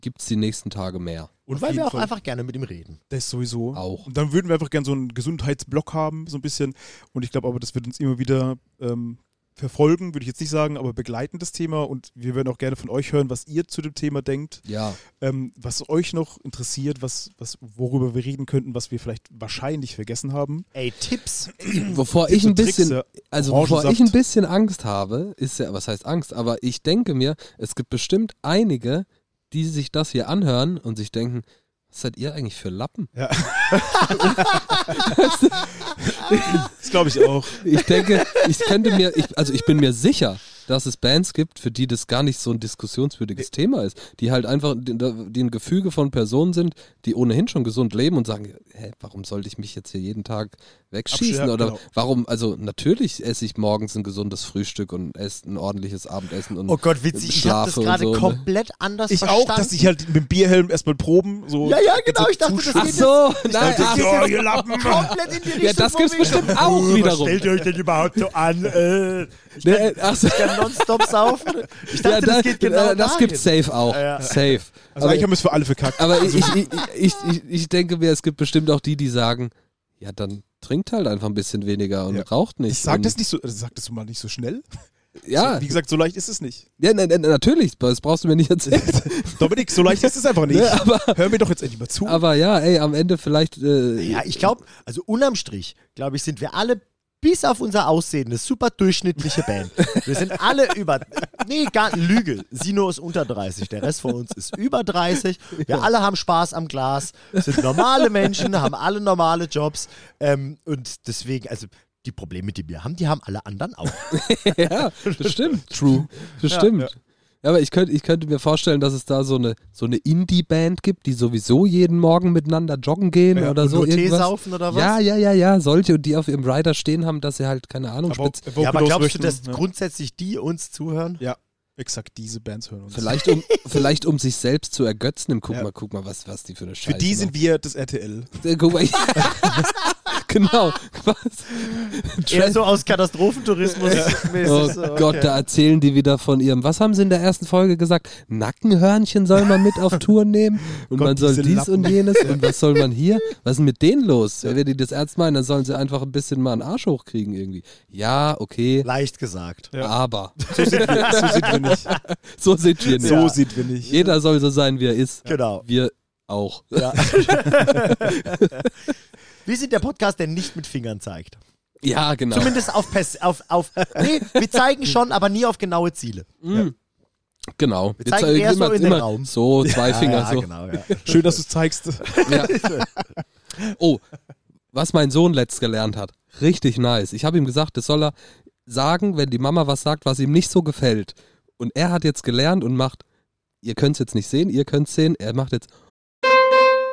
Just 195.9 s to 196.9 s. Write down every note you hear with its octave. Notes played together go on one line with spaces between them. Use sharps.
C5
C5